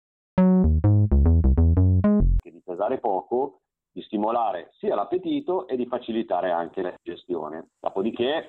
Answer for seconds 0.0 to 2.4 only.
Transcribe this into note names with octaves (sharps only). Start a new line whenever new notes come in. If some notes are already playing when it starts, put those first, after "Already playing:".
F#3
D#2
G#2
C#2
E2
C2
E2
F#2
G#3
F1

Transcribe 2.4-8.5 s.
che di pesare poco, di stimolare sia l'appetito e di facilitare anche la digestione. Dopodiché,